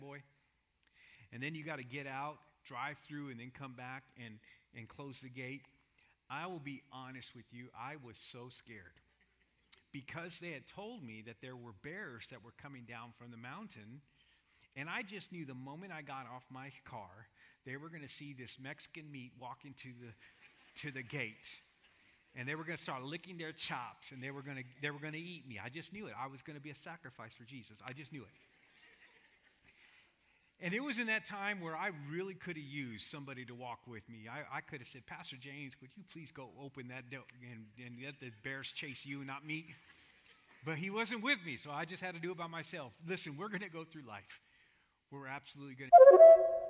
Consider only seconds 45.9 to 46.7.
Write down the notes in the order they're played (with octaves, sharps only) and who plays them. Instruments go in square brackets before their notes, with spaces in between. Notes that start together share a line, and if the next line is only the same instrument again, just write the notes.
[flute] F5
C5
C#5
F#4
E5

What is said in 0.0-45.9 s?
boy. And then you got to get out, drive through, and then come back and, and close the gate. I will be honest with you, I was so scared because they had told me that there were bears that were coming down from the mountain. And I just knew the moment I got off my car, they were going to see this Mexican meat walking into the, to the gate. And they were going to start licking their chops and they were going to, they were going to eat me. I just knew it. I was going to be a sacrifice for Jesus. I just knew it. And it was in that time where I really could have used somebody to walk with me. I, I could have said, Pastor James, would you please go open that door and, and let the bears chase you, not me? But he wasn't with me, so I just had to do it by myself. Listen, we're going to go through life. We're absolutely going